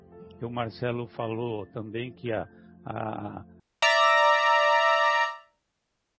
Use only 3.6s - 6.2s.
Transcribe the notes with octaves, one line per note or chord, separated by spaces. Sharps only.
D5 E5 A#5